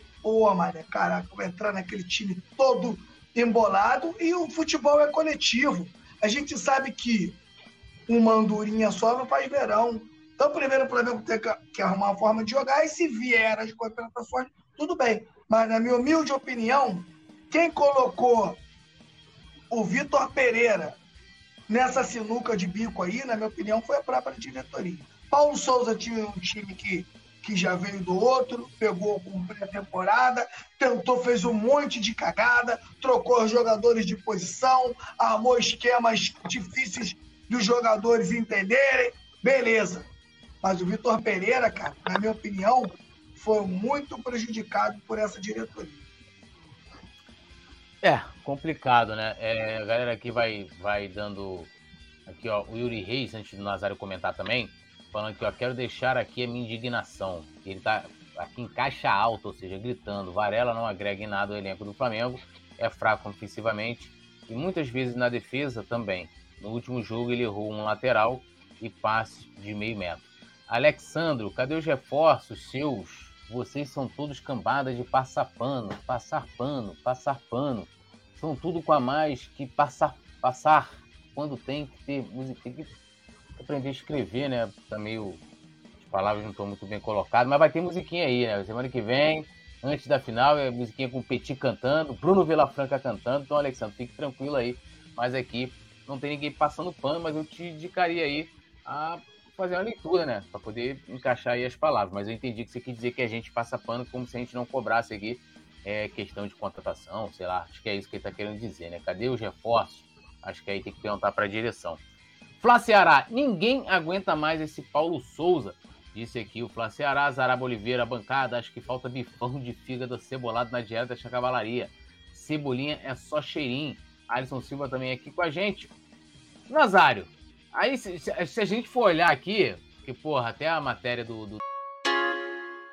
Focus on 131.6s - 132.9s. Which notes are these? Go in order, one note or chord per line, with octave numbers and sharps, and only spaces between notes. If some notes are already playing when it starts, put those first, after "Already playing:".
Already playing: C#5
C#4 F4 G#4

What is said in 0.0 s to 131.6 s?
pô, mané, caraca, vou entrar naquele time todo embolado e o futebol é coletivo. A gente sabe que uma andorinha só não faz verão. Então, primeiro o Flamengo tem que arrumar uma forma de jogar e se vier as contratações, tudo bem. Mas, na minha humilde opinião, quem colocou o Vitor Pereira nessa sinuca de bico aí, na minha opinião, foi a própria diretoria. Paulo Souza tinha um time que, que já veio do outro, pegou com pré-temporada, tentou, fez um monte de cagada, trocou jogadores de posição, armou esquemas difíceis dos jogadores entenderem, beleza. Mas o Vitor Pereira, cara, na minha opinião, foi muito prejudicado por essa diretoria. É, complicado, né? É, a galera aqui vai, vai dando. Aqui, ó, o Yuri Reis, antes do Nazário comentar também, falando que, ó, quero deixar aqui a minha indignação. Ele tá aqui em caixa alta, ou seja, gritando. Varela não agrega em nada o elenco do Flamengo, é fraco ofensivamente e muitas vezes na defesa também. No último jogo ele errou um lateral e passe de meio metro. Alexandro, cadê os reforços seus? Vocês são todos cambadas de passar pano, passar pano, passar pano. São tudo com a mais que passar, passar quando tem que ter música, tem que aprender a escrever, né? Tá meio as palavras não estão muito bem colocadas, mas vai ter musiquinha aí, né? Semana que vem, antes da final, é musiquinha com o Petit cantando, Bruno Vilafranca cantando. Então, Alexandre, fique tranquilo aí. Mas aqui não tem ninguém passando pano, mas eu te indicaria aí a fazer uma leitura, né? Para poder encaixar aí as palavras. Mas eu entendi que você quis dizer que a gente passa pano como se a gente não cobrasse aqui é, questão de contratação, sei lá. Acho que é isso que ele está querendo dizer, né? Cadê os reforços? Acho que aí tem que perguntar para a direção. Flá Ceará, ninguém aguenta mais esse Paulo Souza. Disse aqui o Flá Ceará, Zaraba Oliveira, bancada. Acho que falta bifão de fígado cebolado na dieta da cavalaria. Cebolinha é só cheirinho. Alisson Silva também aqui com a gente. Nazário, Aí, se, se, a gente for olhar aqui, que, porra, até a matéria do, do,